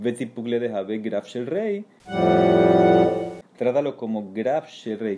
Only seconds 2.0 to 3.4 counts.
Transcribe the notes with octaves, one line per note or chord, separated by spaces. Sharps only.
F2 A2 G3 F#5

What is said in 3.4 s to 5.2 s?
Trátalo como Graf Rey.